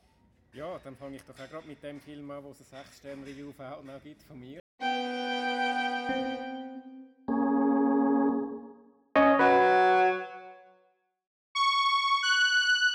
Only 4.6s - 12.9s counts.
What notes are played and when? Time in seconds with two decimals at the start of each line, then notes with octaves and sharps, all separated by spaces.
4.81 B3 G5
6.09 C4
7.28 A#3 C#4 G#4
9.16 C#4 C#5 D#5
9.39 F#3 B4
11.55 C#6
12.23 F#6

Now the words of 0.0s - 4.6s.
Ja, dann fange ich doch auch gerade mit dem Film an, wo es ein 6-Sterne-Review auf Outnow gibt von mir.